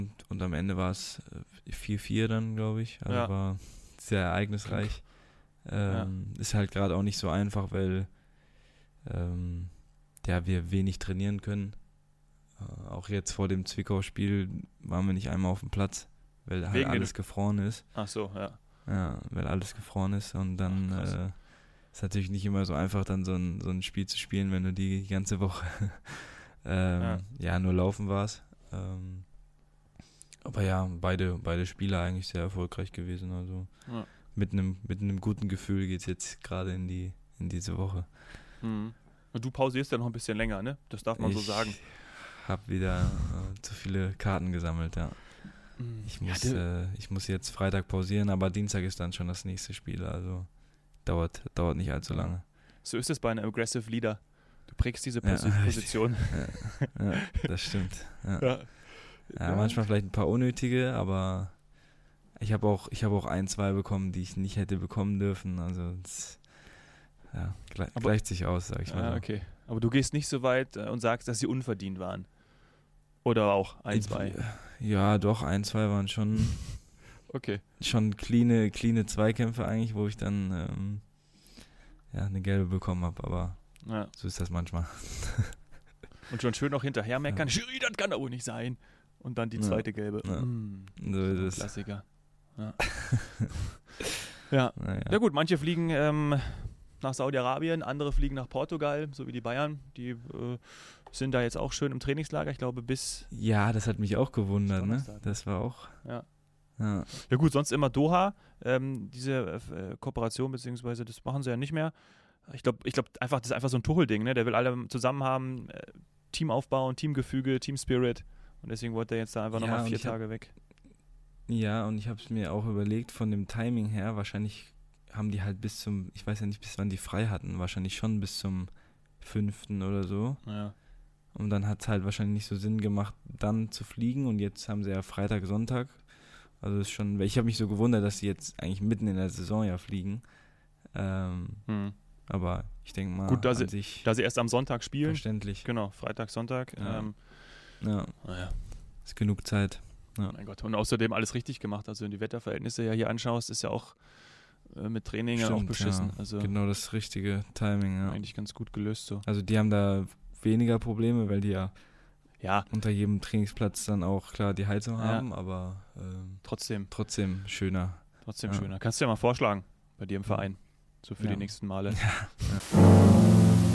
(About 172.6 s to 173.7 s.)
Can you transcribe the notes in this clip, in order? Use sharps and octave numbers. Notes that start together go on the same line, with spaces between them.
G2 D#3 F3 G3 A3 C#4
F2 A2